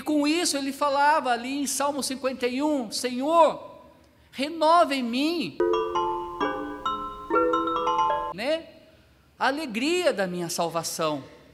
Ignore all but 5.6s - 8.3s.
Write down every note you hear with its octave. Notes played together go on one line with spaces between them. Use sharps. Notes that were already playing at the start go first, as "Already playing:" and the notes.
Already playing: F4 A4 C5
B5 D6
A5 C6
D4 G#4 C5 B5 D6
C6 E6
E4 G#4 B4
C6 E6
E6
B5 D6
A5 C6
A5 C6
D5